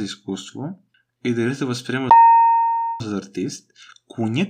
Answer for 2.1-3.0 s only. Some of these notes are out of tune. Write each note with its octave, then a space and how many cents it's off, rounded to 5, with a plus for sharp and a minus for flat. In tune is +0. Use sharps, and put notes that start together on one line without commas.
A#5 -20